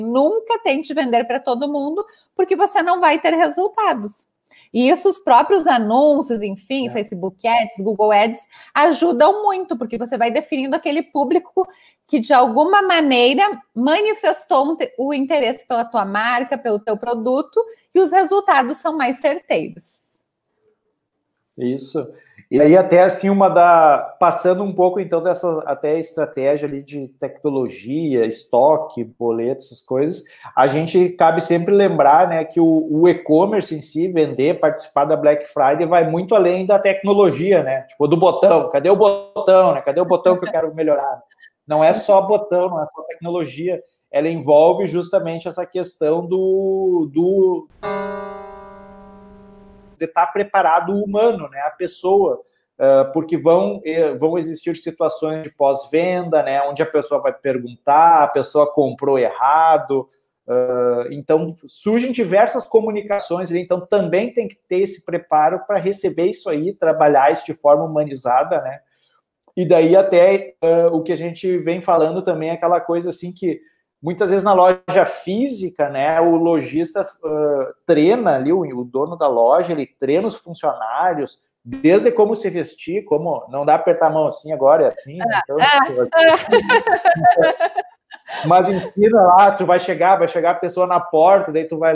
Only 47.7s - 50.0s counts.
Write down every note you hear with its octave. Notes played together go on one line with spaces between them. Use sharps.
G3 G#3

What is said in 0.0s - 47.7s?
Nunca tente vender para todo mundo, porque você não vai ter resultados. E isso, os próprios anúncios, enfim, é. Facebook Ads, Google Ads, ajudam muito, porque você vai definindo aquele público que, de alguma maneira, manifestou o interesse pela tua marca, pelo teu produto, e os resultados são mais certeiros. Isso. E aí até assim uma da passando um pouco então dessa até estratégia ali de tecnologia, estoque, boleto, essas coisas, a gente cabe sempre lembrar, né, que o, o e-commerce em si, vender, participar da Black Friday vai muito além da tecnologia, né? Tipo do botão, cadê o botão, né? Cadê o botão que eu quero melhorar? Não é só botão, não é só tecnologia, ela envolve justamente essa questão do, do